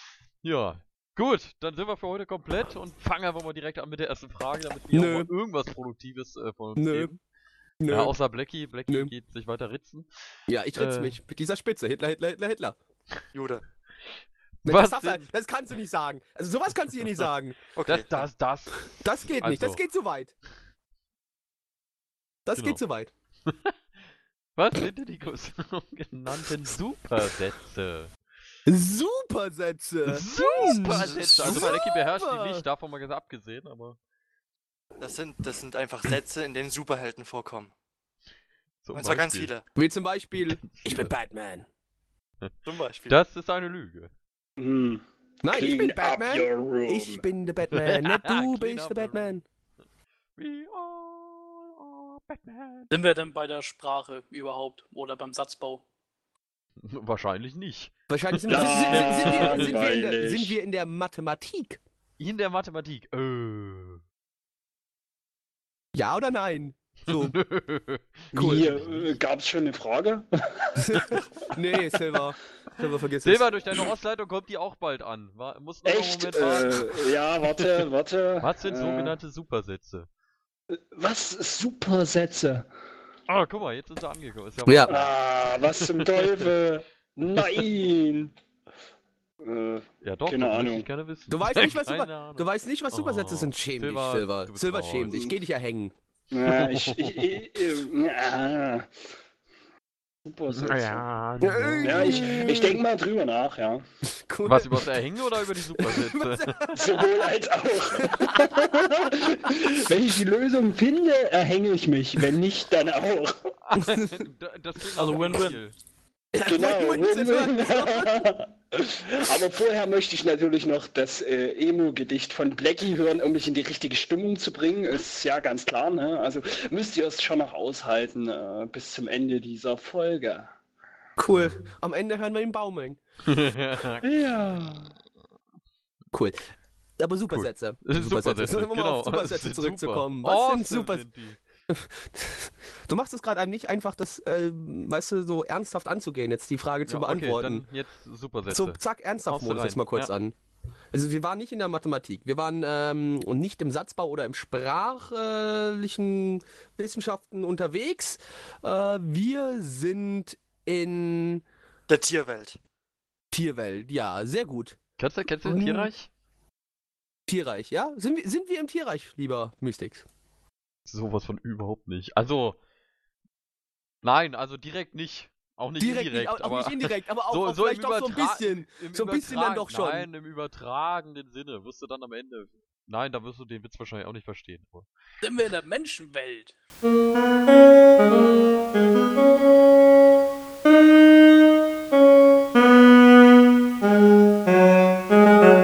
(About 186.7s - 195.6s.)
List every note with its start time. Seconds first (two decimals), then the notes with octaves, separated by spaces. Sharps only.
186.83 A#3
187.14 B3
187.47 C#4
187.99 G#3
188.10 A#3
188.74 G#3
188.95 B3
189.16 C#4
189.37 C#4
190.65 D#4
191.92 C#4
192.55 B3
193.82 G#3
194.47 F#3
195.10 G#3
195.25 G#3
195.42 F#3